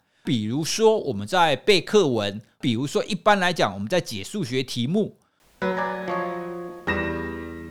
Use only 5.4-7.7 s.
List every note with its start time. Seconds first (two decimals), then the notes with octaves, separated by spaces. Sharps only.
5.62 F#3 B4
5.77 D5 G#5 A#5
6.08 F3 C#5 D#5
6.87 E2 G3 A#6 E7